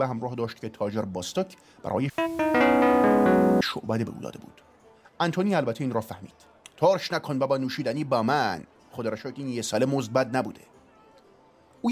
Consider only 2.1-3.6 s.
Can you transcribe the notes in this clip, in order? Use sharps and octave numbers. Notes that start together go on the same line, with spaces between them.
E4
D#4
B3
C#4
B3
G#3
F#3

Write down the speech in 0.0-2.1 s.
به همراه داشت که تاجر باستوک برای